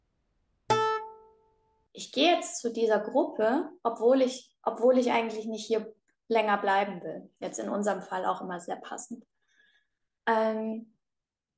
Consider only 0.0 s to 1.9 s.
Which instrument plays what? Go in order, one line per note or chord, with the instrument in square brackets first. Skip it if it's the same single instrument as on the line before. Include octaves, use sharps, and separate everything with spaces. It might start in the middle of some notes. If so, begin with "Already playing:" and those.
[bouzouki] A4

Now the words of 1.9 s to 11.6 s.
ich gehe jetzt zu dieser Gruppe, obwohl ich, obwohl ich eigentlich nicht hier länger bleiben will. Jetzt in unserem Fall auch immer sehr passend. Ähm,